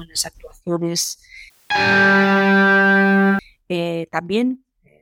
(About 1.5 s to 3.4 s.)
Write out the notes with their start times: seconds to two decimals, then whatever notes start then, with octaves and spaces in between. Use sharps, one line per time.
1.71 G3 G#5